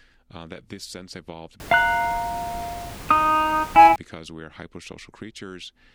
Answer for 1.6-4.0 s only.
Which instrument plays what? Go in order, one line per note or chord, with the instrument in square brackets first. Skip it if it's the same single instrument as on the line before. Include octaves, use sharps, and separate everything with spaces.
[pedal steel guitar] F5 A#5 F#6
D#4 D#6
[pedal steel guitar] E4 [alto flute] G#5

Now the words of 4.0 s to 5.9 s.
because we are hypersocial creatures